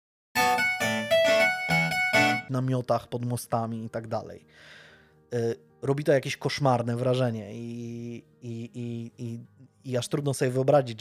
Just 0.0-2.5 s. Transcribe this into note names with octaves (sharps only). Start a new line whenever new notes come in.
F#3 B3 A5
F#5
A2 D5
E5
A3 D4
F#5
E2 F#5
F#5
B2 A3 D4 F#5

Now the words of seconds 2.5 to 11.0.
namiotach pod mostami i tak dalej. Robi to jakieś koszmarne wrażenie i, i, i, i, i aż trudno sobie wyobrazić,